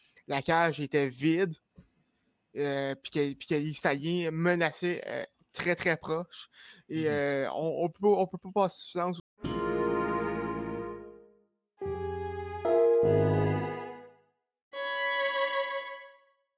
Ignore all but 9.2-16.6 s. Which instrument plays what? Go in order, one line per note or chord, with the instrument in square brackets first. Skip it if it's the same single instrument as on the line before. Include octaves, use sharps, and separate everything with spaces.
[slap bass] A1 C#3 F3 [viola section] G#3 F4 A#4
[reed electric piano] F2 G4 [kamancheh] G#4 G#5
[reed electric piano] F4 [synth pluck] A#4 E5
[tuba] G#1 [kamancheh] B3 G#4
[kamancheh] C#5 B5